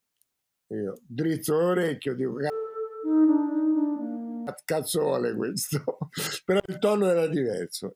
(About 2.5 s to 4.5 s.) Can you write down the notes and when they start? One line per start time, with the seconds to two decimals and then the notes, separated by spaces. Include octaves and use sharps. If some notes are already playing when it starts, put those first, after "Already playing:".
Already playing: A4
3.03 D#4
3.27 D4
3.51 D#4
3.74 D4
3.98 A#3